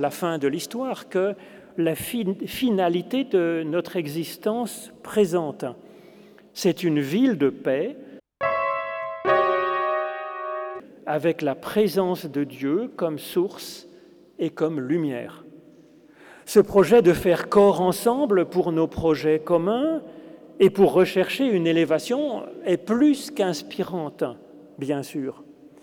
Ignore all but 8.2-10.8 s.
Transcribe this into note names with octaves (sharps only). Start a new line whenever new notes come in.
C#5 E5 C6
F#4 G4 C#5 D#5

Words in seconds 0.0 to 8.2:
la fin de l'histoire que la finalité de notre existence présente. C'est une ville de paix